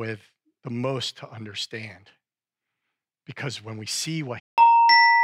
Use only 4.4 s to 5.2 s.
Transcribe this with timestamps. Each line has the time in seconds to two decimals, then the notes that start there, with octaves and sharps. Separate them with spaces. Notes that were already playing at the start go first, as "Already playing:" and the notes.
4.58 A#5
4.89 B6